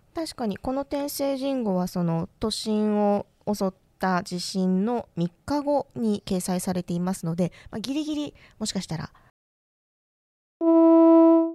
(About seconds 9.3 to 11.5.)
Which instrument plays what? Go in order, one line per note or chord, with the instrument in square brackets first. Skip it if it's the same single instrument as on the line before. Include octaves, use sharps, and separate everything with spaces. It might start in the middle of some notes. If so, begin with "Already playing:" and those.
[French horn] E4